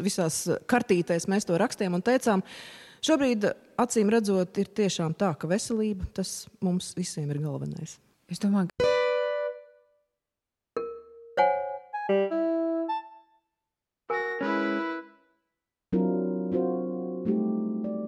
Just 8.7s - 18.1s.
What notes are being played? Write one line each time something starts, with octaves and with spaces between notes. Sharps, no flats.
B4 D5
A#4
C5 C#5 F#5 G#5
G#5
G3
E4
A5
F#4 A#4 G#5 A#6
G#3 C#4 E4 B4
F#3 C4 D4 E4 F4 A#4
C4 F4 F#4 C5
G3 A3 D#4 G4
D5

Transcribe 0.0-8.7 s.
visās kartītēs mēs to rakstījām un teicām. Šobrīd, acīm redzot, ir tiešām tā, ka veselība tas mums visiem ir galvenais. Es domāju,